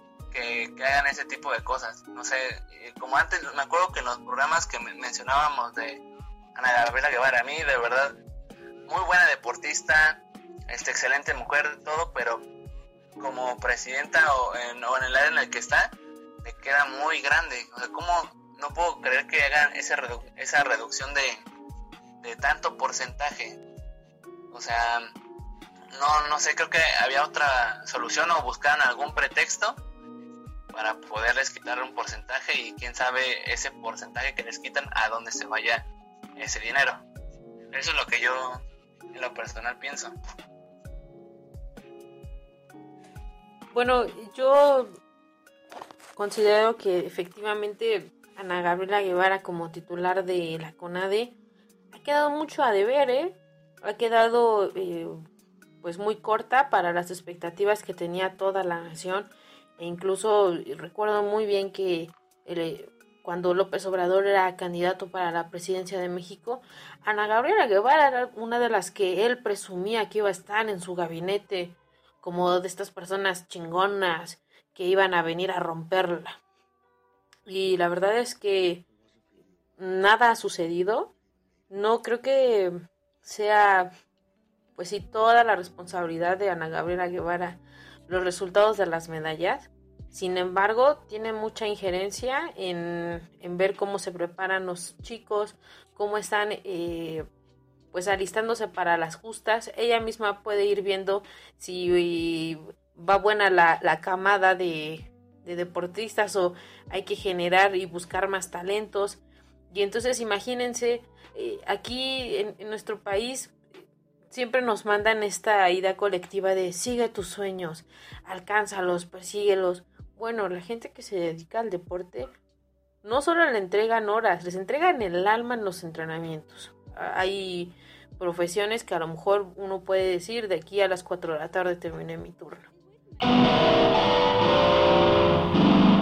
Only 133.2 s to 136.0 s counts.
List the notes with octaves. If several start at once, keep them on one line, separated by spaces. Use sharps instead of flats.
E3 G3 B3 A4 B4 F#5
E4 G4 A#4 D#5 E5 F#5
B4 D5 A5
F2 F4 G#4 C5 D5 A#5
F3 G3 A3 B3 D4